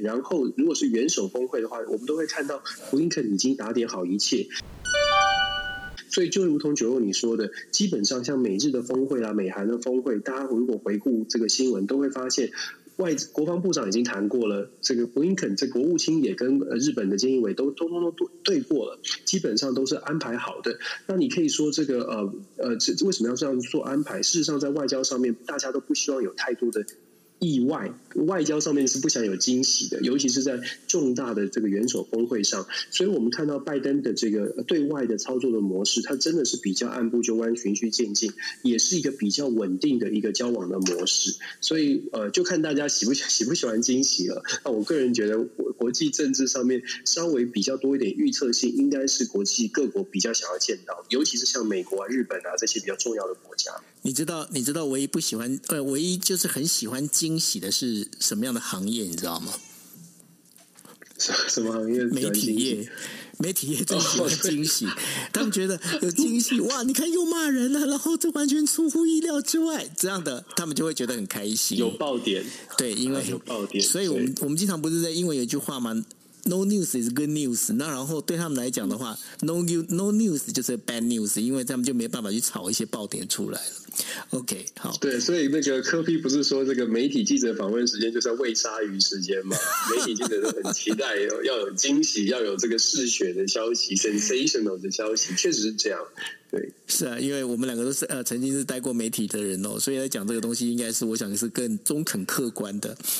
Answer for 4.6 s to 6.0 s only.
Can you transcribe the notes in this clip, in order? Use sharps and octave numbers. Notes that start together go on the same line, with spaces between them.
F#6
D5
D6
G5
F#6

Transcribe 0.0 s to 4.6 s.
然后如果是元首峰会的话，我们都会看到布林肯已经打点好一切。